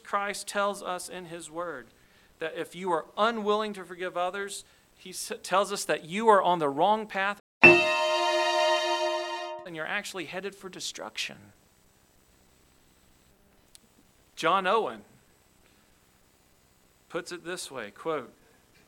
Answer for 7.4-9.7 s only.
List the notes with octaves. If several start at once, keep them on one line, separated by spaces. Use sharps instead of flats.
F4 D#5 A#5 E7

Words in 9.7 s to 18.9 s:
and you're actually headed for destruction. John Owen puts it this way quote,